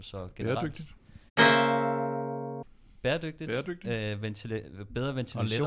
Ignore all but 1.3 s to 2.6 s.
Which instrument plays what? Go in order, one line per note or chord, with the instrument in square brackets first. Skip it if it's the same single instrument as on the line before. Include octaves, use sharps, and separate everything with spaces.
[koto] C#3 A#3 C5 E5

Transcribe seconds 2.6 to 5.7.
Bæredygtigt. Bæredygtigt. Øh, ventila- bedre ventilation.